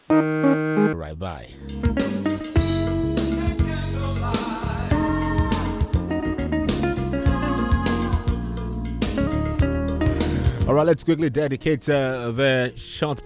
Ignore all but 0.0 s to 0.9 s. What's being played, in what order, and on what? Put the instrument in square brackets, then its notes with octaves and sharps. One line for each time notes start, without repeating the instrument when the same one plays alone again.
[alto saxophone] D#3 [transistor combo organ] D#4
[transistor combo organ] C#4
G#3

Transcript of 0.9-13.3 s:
right. Bye. All right, let's quickly dedicate uh, the short